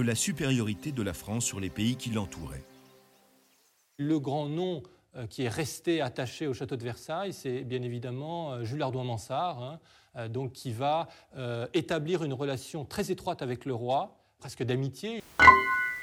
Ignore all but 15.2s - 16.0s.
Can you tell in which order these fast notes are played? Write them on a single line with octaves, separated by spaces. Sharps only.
F#6 C7 B6 C6